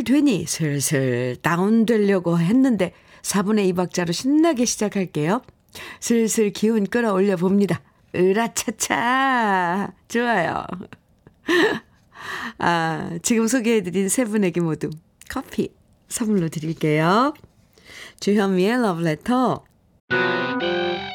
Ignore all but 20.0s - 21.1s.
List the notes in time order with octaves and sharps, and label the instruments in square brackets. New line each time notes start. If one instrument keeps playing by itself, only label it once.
[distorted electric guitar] C3 [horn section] F3 F#3 [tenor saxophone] B3 [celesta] F#6
[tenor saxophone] F3 [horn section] G3 [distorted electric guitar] F#5 G5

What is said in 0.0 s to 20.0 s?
되니 슬슬 다운되려고 했는데 4분의 2박자로 신나게 시작할게요. 슬슬 기운 끌어올려 봅니다. 으라차차. 좋아요. 아, 지금 소개해드린 세 분에게 모두 커피 선물로 드릴게요. 주현미의 러브레터.